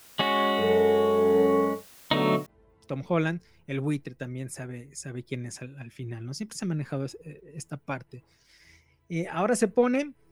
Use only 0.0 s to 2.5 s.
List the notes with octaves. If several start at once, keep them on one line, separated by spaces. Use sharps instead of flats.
G#3 C#4 F#4
F#2 A4
B2 D3 F#3 A3 D#4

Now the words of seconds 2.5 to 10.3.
Tom Holland, el buitre también sabe, sabe quién es al, al final, ¿no? Siempre se ha manejado eh, esta parte. Eh, ahora se pone,